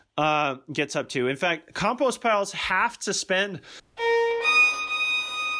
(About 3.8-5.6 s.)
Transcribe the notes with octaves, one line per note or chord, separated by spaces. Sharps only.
A#4
D#6
D#6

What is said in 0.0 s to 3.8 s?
uh, gets up to. In fact, compost piles have to spend